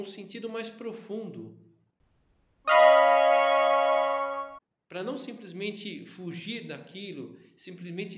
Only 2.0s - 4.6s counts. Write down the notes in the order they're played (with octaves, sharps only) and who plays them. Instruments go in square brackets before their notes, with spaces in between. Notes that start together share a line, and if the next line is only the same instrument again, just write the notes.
[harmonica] C#4 C#6 [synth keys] D#5 F5 B5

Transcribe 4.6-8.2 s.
para não simplesmente fugir daquilo, simplesmente